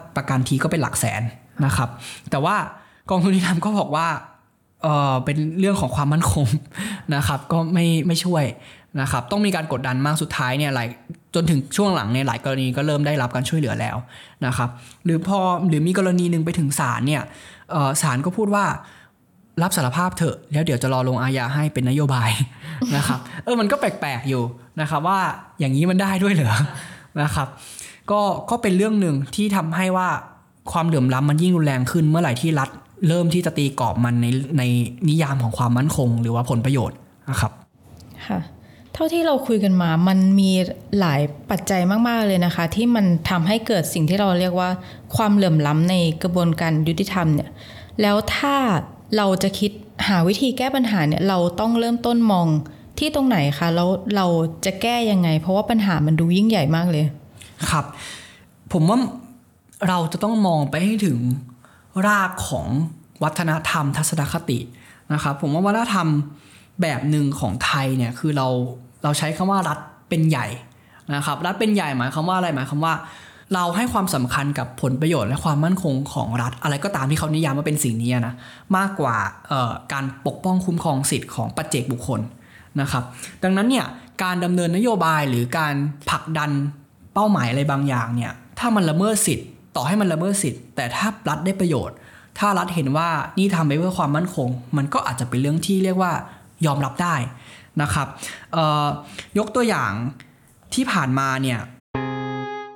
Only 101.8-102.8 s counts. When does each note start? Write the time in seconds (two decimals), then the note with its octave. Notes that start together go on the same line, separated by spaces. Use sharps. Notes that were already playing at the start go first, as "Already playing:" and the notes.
101.95 C3 G#4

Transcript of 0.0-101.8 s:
ประกันทีก็เป็นหลักแสนนะครับแต่ว่ากองทุนยุติธรรมก็บอกว่าเออเป็นเรื่องของความมั่นคงนะครับ ก็ไม่ไม่ช่วยนะครับต้องมีการกดดันมากสุดท้ายเนี่ยหลายจนถึงช่วงหลังเนี่ยหลายกรณีก็เริ่มได้รับการช่วยเหลือแล้วนะครับหรือพอหรือมีกรณีหนึ่งไปถึงศาลเนี่ยศาลก็พูดว่ารับสารภาพเถอะแล้วเดี๋ยวจะรอลงอาญาให้เป็นนโยบายนะครับเออมันก็แปลกๆอยู่นะครับว่าอย่างนี้มันได้ด้วยเหรอนะครับก็ก็เป็นเรื่องหนึ่งที่ทำให้ว่าความเหลื่อมล้ำมันยิ่งรุนแรงขึ้นเมื่อไหร่ที่รัฐเริ่มที่จะตีกรอบมันในในนิยามของความมั่นคง หรือว่าผลประโยชน์นะครับค่ะเท่าที่เราคุยกันมา มันมีหลายปัจจัยมาก ๆ เลยนะคะ ที่มันทำให้เกิดสิ่งที่เราเรียกว่าความเหลื่อมล้ำในกระบวนการยุติธรรมเนี่ยแล้วถ้าเราจะคิดหาวิธีแก้ปัญหาเนี่ย เราต้องเริ่มต้นมองที่ตรงไหนคะ แล้วเราจะแก้ยังไง เพราะว่าปัญหามันดูยิ่งใหญ่มากเลยครับผมว่าเราจะต้องมองไปให้ถึงรากของวัฒนธรรมทัศนคตินะครับ ผมว่าวัฒนธรรมแบบหนึ่งของไทยเนี่ยคือเราเราใช้คำว่ารัฐเป็นใหญ่นะครับรัฐเป็นใหญ่หมายความว่าอะไรหมายความว่าเราให้ความสำคัญกับผลประโยชน์และความมั่นคงของรัฐ อะไรก็ตามที่เขานิยามว่าเป็นสิ่งนี้นะมากกว่าการปกป้องคุ้มครองสิทธิ์ของปัจเจกบุคคลนะครับดังนั้นเนี่ยการดำเนินนโยบายหรือการผลักดันเป้าหมายอะไรบางอย่างเนี่ยถ้ามันละเมิดสิทธิ์ ต่อให้มันละเมิดสิทธิ์แต่ถ้ารัฐได้ประโยชน์ถ้ารัฐเห็นว่านี่ทำไปเพื่อความมั่นคง มันก็อาจจะเป็นเรื่องที่เรียกว่ายอมรับได้นะครับยกตัวอย่างที่ผ่านมาเนี่ย